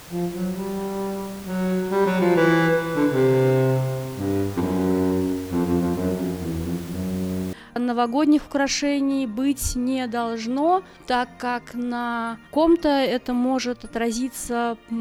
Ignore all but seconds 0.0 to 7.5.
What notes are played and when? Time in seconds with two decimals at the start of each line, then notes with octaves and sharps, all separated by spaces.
0.11 F3
0.33 F#3
0.56 G3
1.46 F#3
1.91 G3
2.06 F#3
2.21 F3
2.36 E3
2.96 D3
3.11 C3
4.16 G2
4.57 F2
4.61 F#2
5.51 F2
5.66 F2
5.81 F2
5.96 F#2
6.18 F2
6.41 E2
6.63 F2
6.86 F#2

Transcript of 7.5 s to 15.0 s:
новогодних украшений быть не должно, так как на ком-то это может отразиться